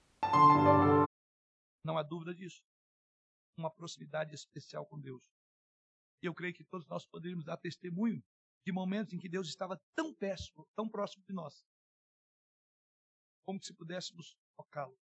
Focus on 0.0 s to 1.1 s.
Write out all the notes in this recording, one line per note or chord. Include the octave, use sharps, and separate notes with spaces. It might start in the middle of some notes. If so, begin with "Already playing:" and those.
A5
D3 C6
G2 A5
D5
D3
A4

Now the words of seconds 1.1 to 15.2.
Não há dúvida disso uma proximidade especial com Deus. E eu creio que todos nós poderíamos dar testemunho de momentos em que Deus estava tão péssimo, tão próximo de nós, como se pudéssemos tocá-lo,